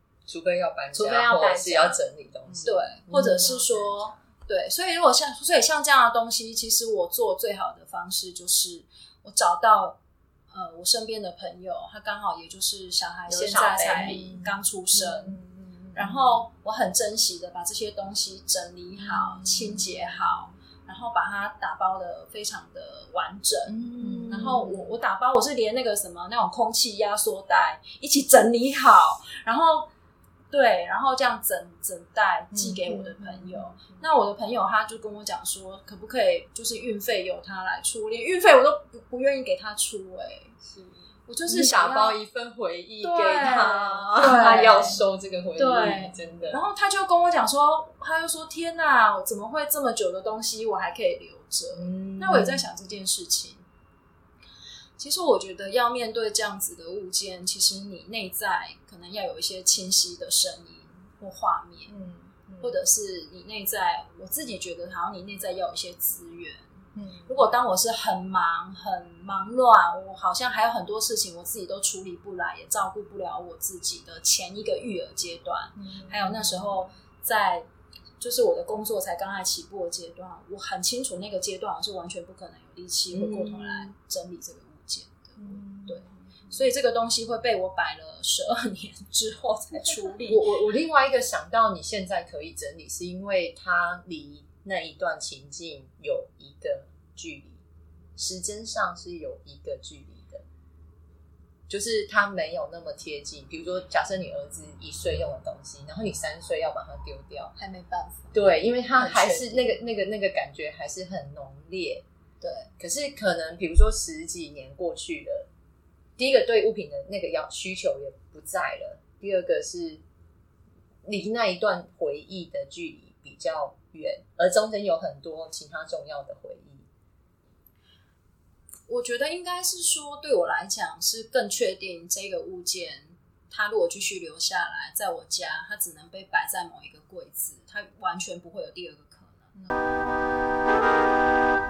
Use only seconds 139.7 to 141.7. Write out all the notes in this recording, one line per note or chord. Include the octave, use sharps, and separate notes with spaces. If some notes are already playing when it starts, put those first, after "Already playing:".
Already playing: B3 D#4 G4
B3 D#4 G4
G#4
A4
B3 D#4 G4 G#4 A#4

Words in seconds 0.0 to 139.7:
除非要搬家，除非要搬家，要整理东西，对，或者是说，对，所以如果像，所以像这样的东西，其实我做最好的方式就是我找到，呃，我身边的朋友，他刚好也就是小孩现在才刚出生。然后我很珍惜的把这些东西整理好、清洁好，然后把它打包的非常的完整。嗯，然后我我打包我是连那个什么那种空气压缩袋一起整理好，然后对，然后这样整整袋寄给我的朋友。那我的朋友他就跟我讲说，可不可以就是运费由他来出，连运费我都不不愿意给他出。哎，是。我就是想包一份回忆给他，他要收这个回忆，真的。然后他就跟我讲说，他就说：“天哪，怎么会这么久的东西我还可以留着？”那我也在想这件事情。其实我觉得要面对这样子的物件，其实你内在可能要有一些清晰的声音或画面，嗯，或者是你内在，我自己觉得好像你内在要有一些资源。嗯，如果当我是很忙、很忙乱，我好像还有很多事情我自己都处理不来，也照顾不了我自己的前一个育儿阶段，嗯还有那时候在就是我的工作才刚刚起步的阶段，我很清楚那个阶段我是完全不可能有力气回过头来整理这个。嗯，对，所以这个东西会被我摆了十二年之后才 处理。我我我另外一个想到你现在可以整理，是因为它离。那一段情境有一个距离，时间上是有一个距离的，就是它没有那么贴近。比如说，假设你儿子一岁用的东西，然后你三岁要把它丢掉，还没办法。对，因为它还是那个那个那个感觉还是很浓烈。对，可是可能比如说十几年过去了，第一个对物品的那个要需求也不在了，第二个是离那一段回忆的距离比较。远，而中间有很多其他重要的回忆。我觉得应该是说，对我来讲是更确定这个物件，它如果继续留下来，在我家，它只能被摆在某一个柜子，它完全不会有第二个。